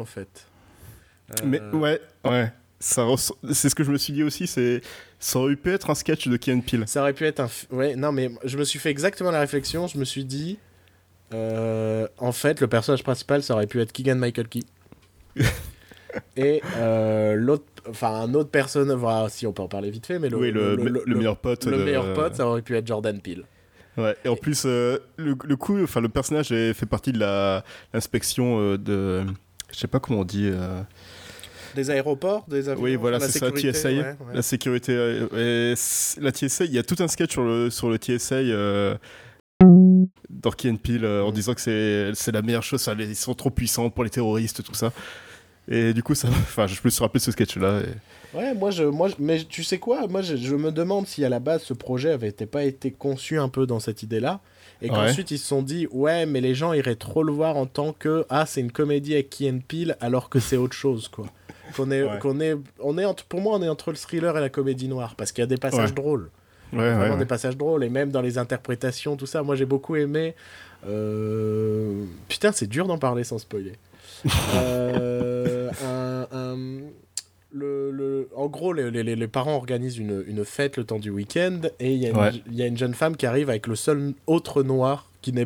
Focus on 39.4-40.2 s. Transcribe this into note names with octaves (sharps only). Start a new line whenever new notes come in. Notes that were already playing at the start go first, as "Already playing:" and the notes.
F#3
F3
F#3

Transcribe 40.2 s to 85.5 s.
Key and Peele, en Mm. disant que c'est c'est la meilleure chose, ça, ils sont trop puissants pour les terroristes, tout ça. Et du coup, ça, enfin, je me suis rappelé ce sketch-là. et- Ouais, moi, je, moi, je- mais tu sais quoi? Moi, je, je me demande si à la base ce projet avait été- pas été conçu un peu dans cette idée-là, et Ouais. qu'ensuite ils se sont dit, ouais, mais les gens iraient trop le voir en tant que ah, c'est une comédie avec Key and Peele, alors que c'est autre chose, quoi. Qu'on est, Ouais. qu'on est, on est entre, pour moi, on est entre le thriller et la comédie noire, parce qu'il y a des passages Ouais. drôles, Ouais, vraiment ouais, ouais. des passages drôles, et même dans les interprétations, tout ça. Moi, j'ai beaucoup aimé. euh, Putain, c'est dur d'en parler sans spoiler. Euh, un- un- le, le- en gros, les, les- les parents organisent une, une fête le temps du week-end et il y, a une- Ouais. il y a une jeune femme qui arrive avec le seul autre noir qui n'est